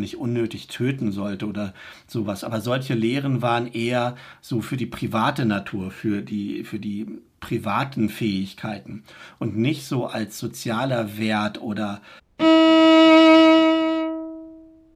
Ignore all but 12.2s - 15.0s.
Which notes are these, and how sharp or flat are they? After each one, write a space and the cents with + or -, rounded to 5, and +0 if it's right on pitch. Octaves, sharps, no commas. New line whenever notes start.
E4 -45